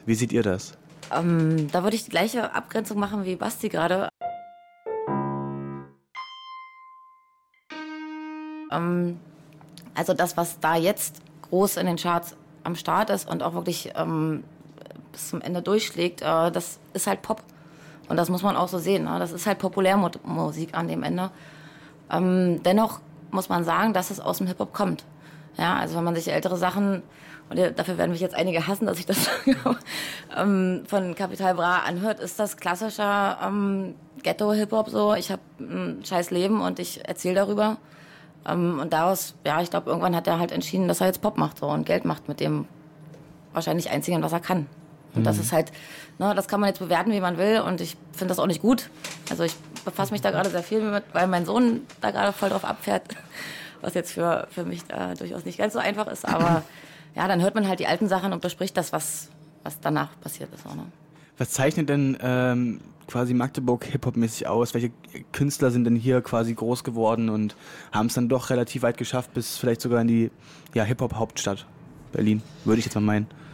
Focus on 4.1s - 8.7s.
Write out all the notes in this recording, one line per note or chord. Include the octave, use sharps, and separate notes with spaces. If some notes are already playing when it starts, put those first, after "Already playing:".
F5
A4
C#2
C6
D#4